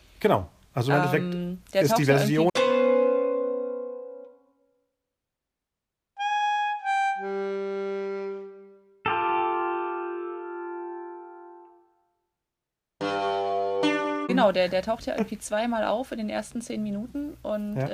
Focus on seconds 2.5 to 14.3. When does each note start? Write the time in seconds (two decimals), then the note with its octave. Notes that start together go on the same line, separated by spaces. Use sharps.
2.55 B3 C#4 B4 C5
6.19 G#5
6.82 G5
7.18 G3
9.06 F4 G4 A4
13.01 G2
13.83 D4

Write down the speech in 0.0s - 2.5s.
Genau. Also im Endeffekt Ähm, der ist taucht die ja irgendwie- Version.